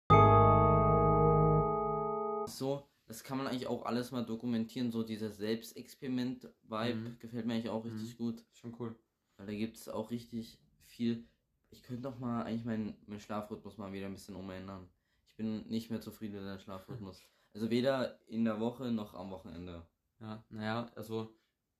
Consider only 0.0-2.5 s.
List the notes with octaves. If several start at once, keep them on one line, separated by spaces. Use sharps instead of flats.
G#1 D#3 A3 G#4 D#6 C#7